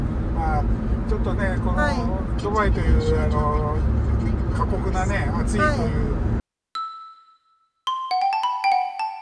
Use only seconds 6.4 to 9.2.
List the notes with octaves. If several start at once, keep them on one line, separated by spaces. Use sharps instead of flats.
E6
C6
F#5
G5
A5
B5
G5
F#5
A5